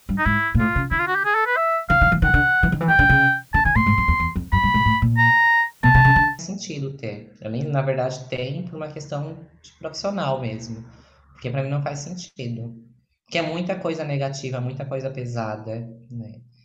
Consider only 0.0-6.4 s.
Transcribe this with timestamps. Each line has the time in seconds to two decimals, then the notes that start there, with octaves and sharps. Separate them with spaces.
0.09 G2
0.18 D#4
0.26 G#2 E4
0.55 A#2
0.59 A2 F4
0.76 C#3
0.91 D3 E4
0.99 F4
1.07 F#4
1.15 G4
1.25 G#4
1.35 A4
1.47 B4
1.56 E5
1.89 D#3 F5
2.01 D#3
2.12 E3
2.22 D#3 F#5
2.34 D3
2.63 E3
2.72 D#3
2.81 E3
2.88 D#3 G5
2.99 D3
3.09 C#3
3.53 D3 A5
3.65 D#3 G#5
3.75 A2 C6
3.86 G#2
3.98 F2
4.08 E2
4.20 E2
4.36 F2
4.52 F#2 B5
4.63 G2
4.74 G#2
4.85 A2
5.02 A#2
5.17 A#5
5.83 B2 A5
5.94 C3
6.05 C#3
6.16 D3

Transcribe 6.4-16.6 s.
sentido ter. Eu nem, na verdade, tenho por uma questão de profissional mesmo, porque para mim não faz sentido. Porque é muita coisa negativa, muita coisa pesada, né?